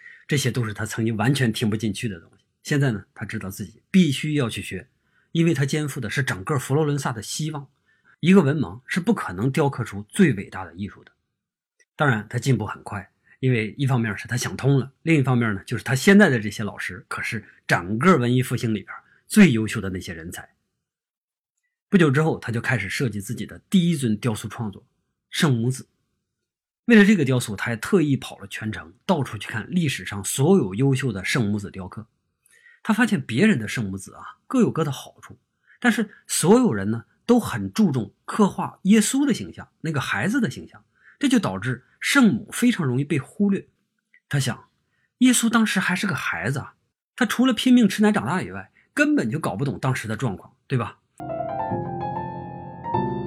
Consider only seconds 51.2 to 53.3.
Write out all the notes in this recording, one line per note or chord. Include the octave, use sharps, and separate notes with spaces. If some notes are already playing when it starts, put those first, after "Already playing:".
Already playing: C#2 C3 D#3 F5 F#5
E5
F5
G5
A5
G1 F2 C3 G#5
G5
G#5
A5
A#5
C#2 B2 G3 A5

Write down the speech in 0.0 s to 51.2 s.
这些都是他曾经完全听不进去的东西。现在呢，他知道自己必须要去学，因为他肩负的是整个佛罗伦萨的希望。一个文盲是不可能雕刻出最伟大的艺术的。当然，他进步很快，因为一方面是他想通了，另一方面呢，就是他现在的这些老师可是整个文艺复兴里边最优秀的那些人才。不久之后，他就开始设计自己的第一尊雕塑创作——圣母子。为了这个雕塑，他还特意跑了全城，到处去看历史上所有优秀的圣母子雕刻。他发现别人的圣母子啊各有各的好处，但是所有人呢？都很注重刻画耶稣的形象，那个孩子的形象，这就导致圣母非常容易被忽略。他想，耶稣当时还是个孩子啊，他除了拼命吃奶长大以外，根本就搞不懂当时的状况，对吧？